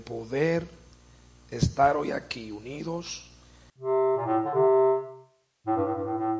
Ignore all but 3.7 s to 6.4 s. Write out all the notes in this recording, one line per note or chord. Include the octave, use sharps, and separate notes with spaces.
C3
A#2
A2
D3
C3
A2
G2
A2
G2
A2
A2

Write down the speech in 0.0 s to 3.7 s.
poder estar hoy aquí unidos